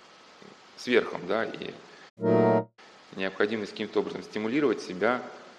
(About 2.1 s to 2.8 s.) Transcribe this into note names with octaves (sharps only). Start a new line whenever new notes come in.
A#2 F#3 A3 D#4 A#4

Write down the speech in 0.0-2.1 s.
сверхом, да, и